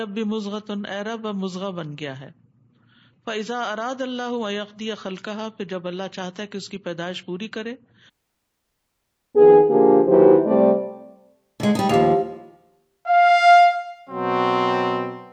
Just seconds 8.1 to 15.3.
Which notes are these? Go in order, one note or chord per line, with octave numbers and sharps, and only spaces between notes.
F2 D#3 B3 G#4
D3 F3 A#3 G4 G#4
D#2 E3 F#3 G4 A#4 C5
C3 G3 A3 C4 D5
D3 G#3
G3 D#4
D#2 F3 G4 F5 F7
F5
B2 F#3 C4